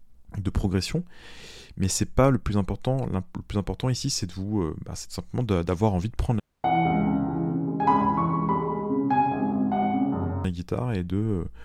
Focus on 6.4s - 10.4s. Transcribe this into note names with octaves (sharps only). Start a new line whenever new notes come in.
E3 F#5
C#2
C#3
E3
C#3
G#3
G#5
C#2 B5
E3
C#6
C#2
G#3 B5
G#3
C#3
C#3 G#5
G#1
G#1
G#1 F#5
C#3
F#2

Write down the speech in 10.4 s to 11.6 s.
la guitare et de, euh,